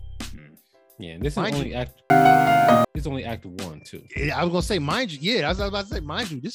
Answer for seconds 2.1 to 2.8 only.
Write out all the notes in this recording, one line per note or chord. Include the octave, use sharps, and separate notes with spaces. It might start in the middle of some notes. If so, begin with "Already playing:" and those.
Already playing: C3 D#3 F5 F#5
F#5
F5
A#2 D#5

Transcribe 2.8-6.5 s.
This is only act one too. I was gonna say, mind you, yeah, I was about to say, mind you, this